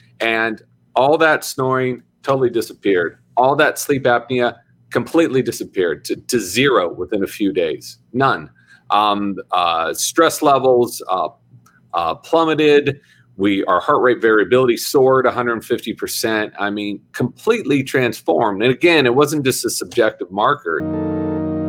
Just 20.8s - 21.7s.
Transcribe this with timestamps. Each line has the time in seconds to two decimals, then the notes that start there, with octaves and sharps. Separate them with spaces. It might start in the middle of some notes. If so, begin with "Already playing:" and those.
Already playing: F#2 D#3 A#3 D#4
20.93 A4